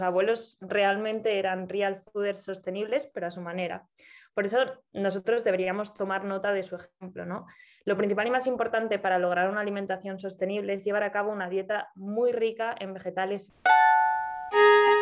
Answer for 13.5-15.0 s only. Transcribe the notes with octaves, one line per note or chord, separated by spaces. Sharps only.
F#5 A5
G#4 A#5